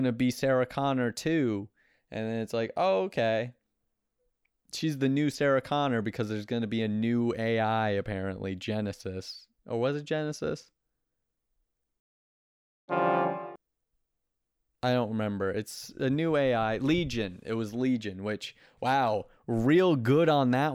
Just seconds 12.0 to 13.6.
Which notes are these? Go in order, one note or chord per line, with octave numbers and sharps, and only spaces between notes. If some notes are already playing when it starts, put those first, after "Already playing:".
D3 E3 F3 G3 C#4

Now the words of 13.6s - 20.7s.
I don't remember. It's a new AI, Legion. It was Legion, which wow, real good on that